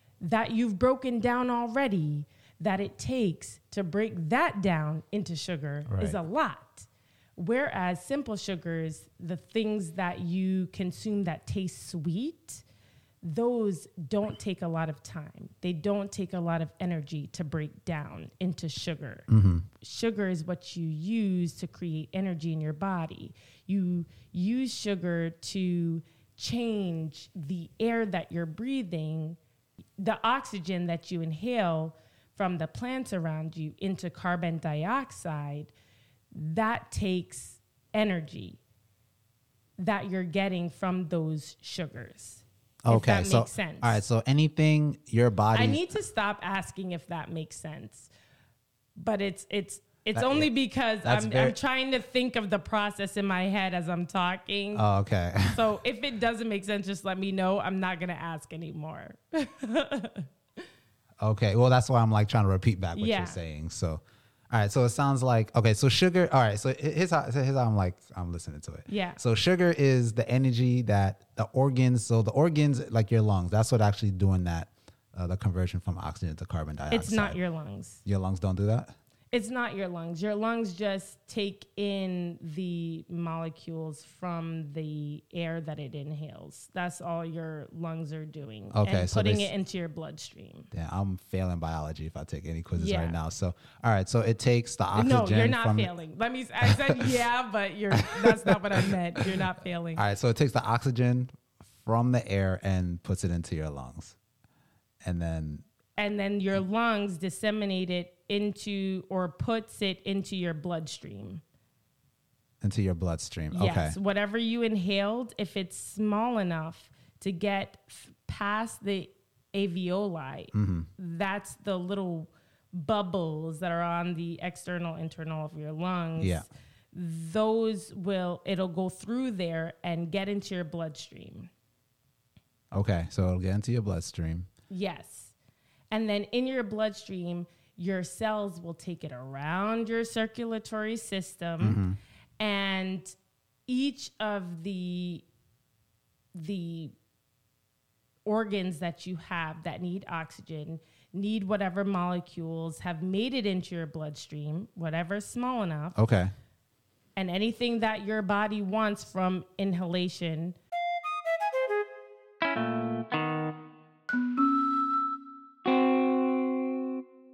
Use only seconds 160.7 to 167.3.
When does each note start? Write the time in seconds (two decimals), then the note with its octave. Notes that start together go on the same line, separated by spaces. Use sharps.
160.72 F5
161.04 D#6
161.25 E5
161.40 G#5
161.53 C5
161.69 G#4
162.42 C#4 E4
162.56 A#2 A3
163.12 D#3 B3
164.09 B3 F#6
164.38 C#4 E6
165.66 C4 F#4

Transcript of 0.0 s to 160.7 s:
that you've broken down already that it takes to break that down into sugar is a lot. Whereas simple sugars, the things that you consume that taste sweet, those don't take a lot of time. They don't take a lot of energy to break down into sugar. Mm-hmm. Sugar is what you use to create energy in your body. You use sugar to change the air that you're breathing, the oxygen that you inhale from the plants around you into carbon dioxide. That takes energy that you're getting from those sugars. If Okay. that so makes sense. all right. So anything your body. I need to stop asking if that makes sense. But it's it's it's That- only yeah. because I'm very- I'm trying to think of the process in my head as I'm talking. oh, okay. so if it doesn't make sense, just let me know. I'm not gonna ask anymore. Okay. Well, that's why I'm like trying to repeat back what Yeah. you're saying. So, all right. So it sounds like okay. So sugar. All right. So here's how, so here's how I'm like I'm listening to it. Yeah. So sugar is the energy that the organs. So the organs, like your lungs, that's what actually doing that. Uh, the conversion from oxygen to carbon dioxide. It's not your lungs. your lungs don't do that. It's not your lungs. Your lungs just take in the molecules from the air that it inhales. That's all your lungs are doing. Okay, and so putting it into your bloodstream. Yeah, I'm failing biology if I take any quizzes Yeah. right now. So, all right. So it takes the oxygen. No, you're not failing. Let me. I said yeah, but you're. That's not what I meant. You're not failing. All right. So it takes the oxygen from the air and puts it into your lungs, and then And then your lungs disseminate it into or puts it into your bloodstream. into your bloodstream. Yes, Okay. whatever you inhaled, if it's small enough to get f- past the alveoli, Mm-hmm. that's the little bubbles that are on the external internal of your lungs. Yeah. Those will it'll go through there and get into your bloodstream. Okay. So it'll get into your bloodstream. Yes. And then in your bloodstream, your cells will take it around your circulatory system mm-hmm. and each of the the organs that you have that need oxygen need whatever molecules have made it into your bloodstream, whatever small enough Okay. and anything that your body wants from inhalation